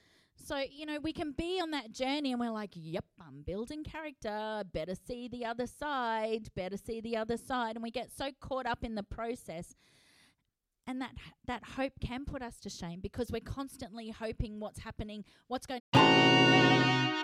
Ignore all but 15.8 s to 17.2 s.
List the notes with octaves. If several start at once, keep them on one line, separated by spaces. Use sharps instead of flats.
A1 C3 D#4 F#4 A5 A#5 C6